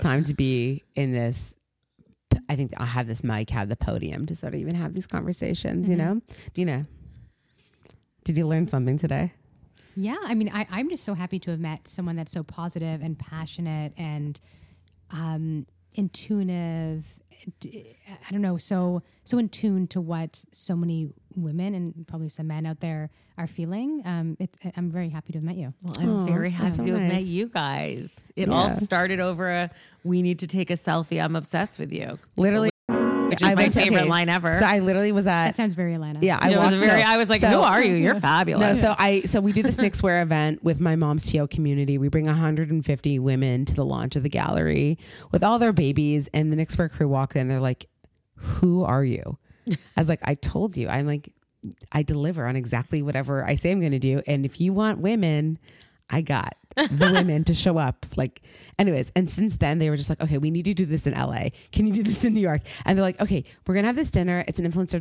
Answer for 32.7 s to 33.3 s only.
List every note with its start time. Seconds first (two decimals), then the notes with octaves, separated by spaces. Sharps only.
32.89 B2 G#3 A#3 C#4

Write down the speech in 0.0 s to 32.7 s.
time to be in this. I think I'll have this mic, have the podium to sort of even have these conversations. You Mm-hmm. know, Dina, did you learn something today? Yeah, I mean, I, I'm just so happy to have met someone that's so positive and passionate and um, intuitive. D- I don't know, so so in tune to what so many women and probably some men out there are feeling. Um, it, I'm very happy to have met you. Well, I'm very happy so to have met you guys. It all started over a we need to take a selfie. I'm obsessed with you. Literally,